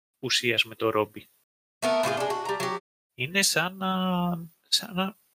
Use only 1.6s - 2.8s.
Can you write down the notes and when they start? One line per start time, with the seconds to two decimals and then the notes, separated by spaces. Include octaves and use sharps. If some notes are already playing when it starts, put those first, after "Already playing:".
1.82 A3 B3 A#4
2.03 A2 F4 F#4 G#4
2.17 G#3 D4
2.30 F#4
2.45 G3 A#5
2.60 F#3 G4